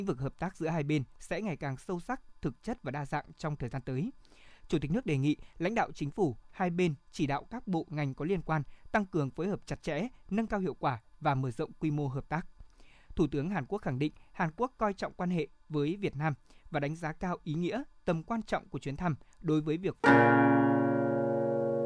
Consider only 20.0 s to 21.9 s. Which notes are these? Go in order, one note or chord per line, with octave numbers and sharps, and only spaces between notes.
A#2 C#3 A#4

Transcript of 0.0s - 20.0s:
lĩnh vực hợp tác giữa hai bên sẽ ngày càng sâu sắc, thực chất và đa dạng trong thời gian tới. Chủ tịch nước đề nghị lãnh đạo chính phủ hai bên chỉ đạo các bộ ngành có liên quan tăng cường phối hợp chặt chẽ, nâng cao hiệu quả và mở rộng quy mô hợp tác. Thủ tướng Hàn Quốc khẳng định Hàn Quốc coi trọng quan hệ với Việt Nam và đánh giá cao ý nghĩa, tầm quan trọng của chuyến thăm đối với việc